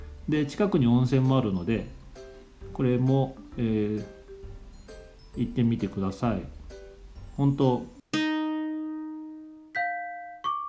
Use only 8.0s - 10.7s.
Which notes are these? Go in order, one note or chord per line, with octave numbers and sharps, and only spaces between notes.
D#4
F5 G6 B6
C#6 D6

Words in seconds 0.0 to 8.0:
で近くに温泉もあるのでこれも、えー、行ってみてください。本当